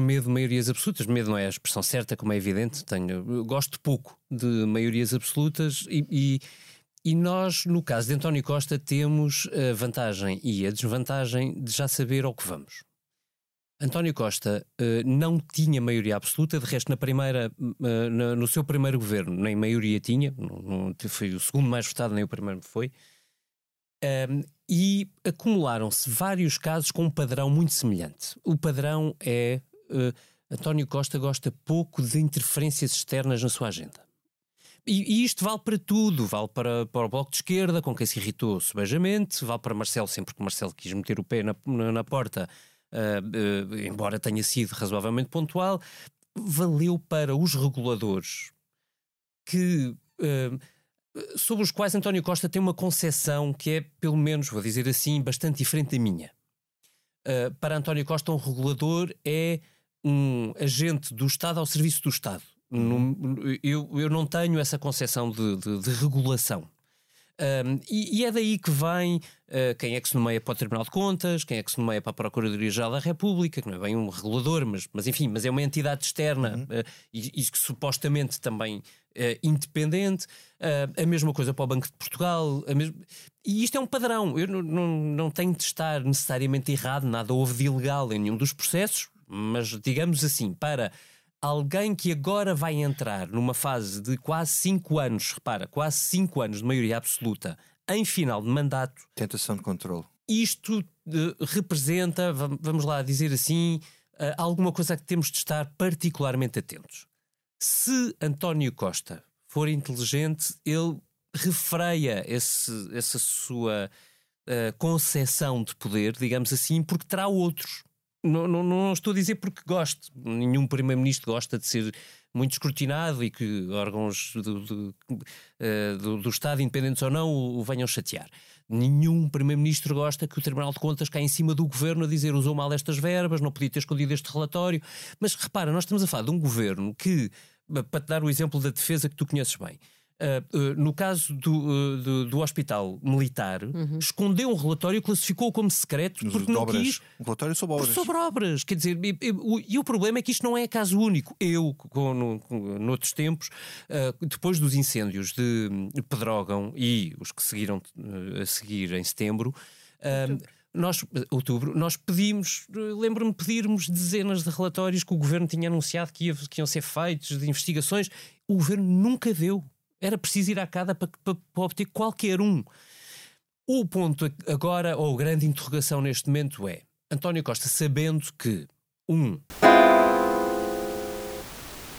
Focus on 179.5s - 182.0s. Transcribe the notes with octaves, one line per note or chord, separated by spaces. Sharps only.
G#3 B3 C4 E4 F4